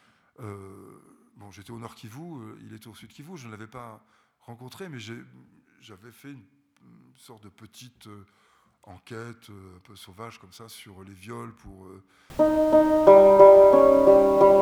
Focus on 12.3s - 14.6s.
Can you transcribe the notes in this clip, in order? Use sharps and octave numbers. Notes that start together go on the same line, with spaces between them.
D#4
D#4
G3
G3
C#4
G3
G3